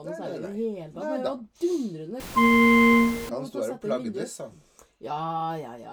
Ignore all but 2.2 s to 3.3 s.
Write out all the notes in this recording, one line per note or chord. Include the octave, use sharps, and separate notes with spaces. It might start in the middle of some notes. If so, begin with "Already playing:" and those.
A#3 C6